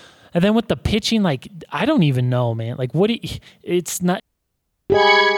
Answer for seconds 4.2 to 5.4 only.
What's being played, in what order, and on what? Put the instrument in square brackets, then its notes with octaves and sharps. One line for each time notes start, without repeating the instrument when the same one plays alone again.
[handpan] G4 G#4 D#5 [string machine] B5 G#6 C#7